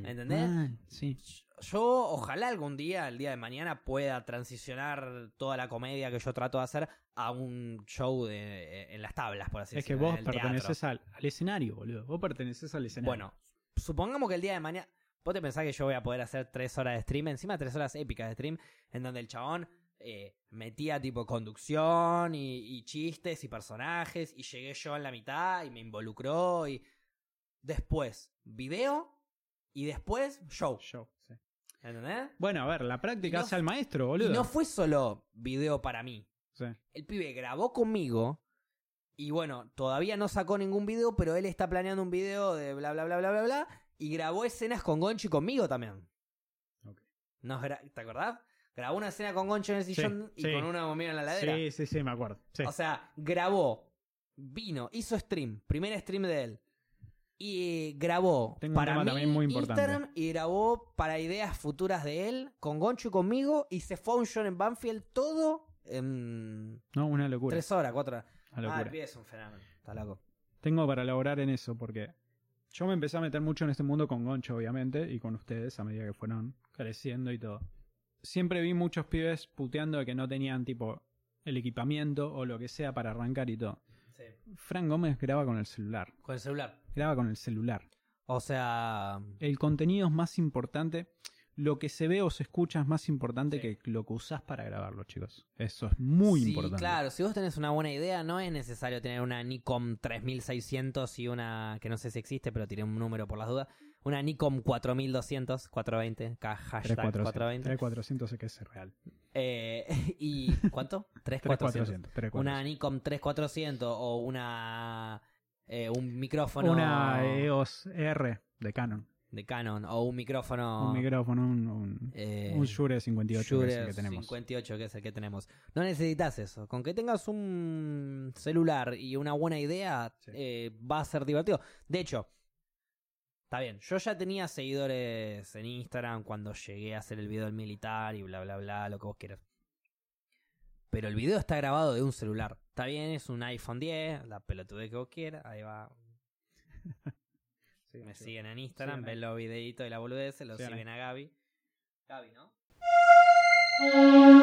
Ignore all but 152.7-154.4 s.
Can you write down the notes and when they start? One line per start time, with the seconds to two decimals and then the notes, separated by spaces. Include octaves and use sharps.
152.80 F5
153.22 C7
153.78 C#4